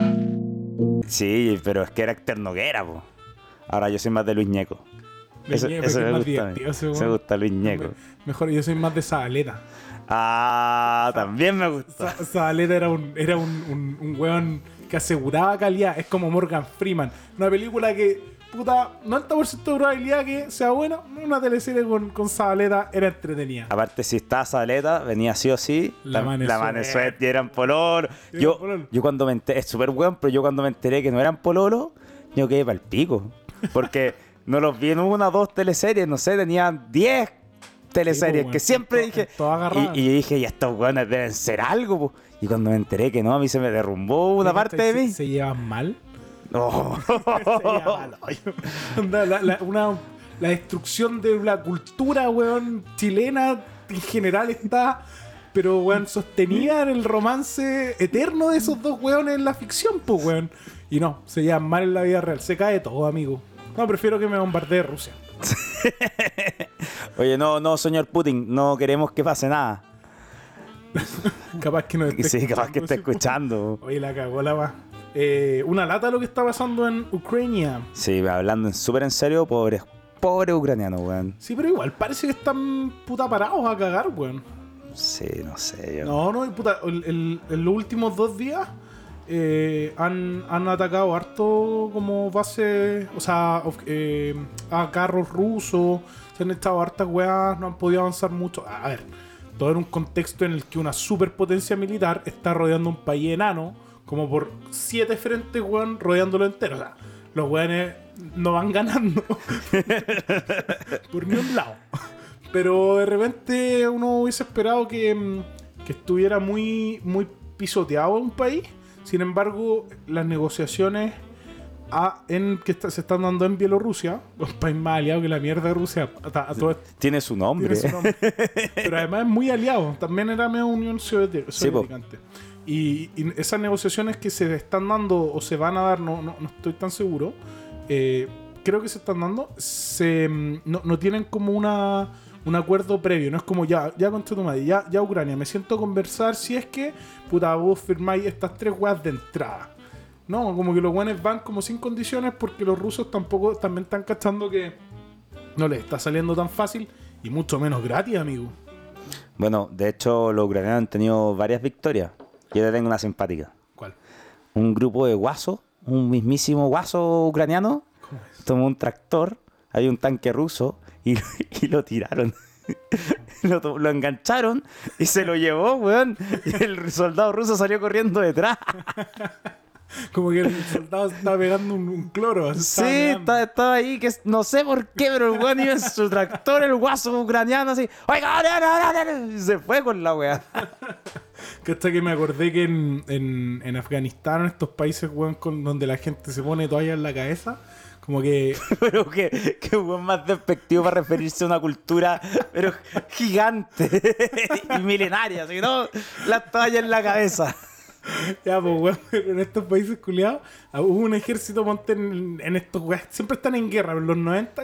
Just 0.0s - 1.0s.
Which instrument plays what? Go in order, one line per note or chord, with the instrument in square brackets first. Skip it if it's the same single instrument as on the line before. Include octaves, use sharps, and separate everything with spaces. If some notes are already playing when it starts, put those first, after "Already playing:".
Already playing: [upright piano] A#2 F3 A#3 [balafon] G#3
[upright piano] A#2 F3 A#3